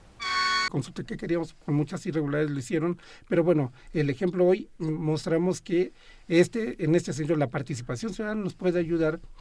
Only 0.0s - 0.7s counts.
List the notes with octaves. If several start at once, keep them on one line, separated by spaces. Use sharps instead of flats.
A3 C4 F#4 C#6